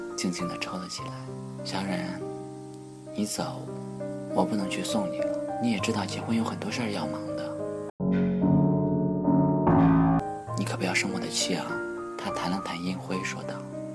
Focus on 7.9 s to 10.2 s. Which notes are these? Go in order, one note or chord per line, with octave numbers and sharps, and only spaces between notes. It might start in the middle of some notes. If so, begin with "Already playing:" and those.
F#1
F#2 D3
F#1
F#2 D3
A1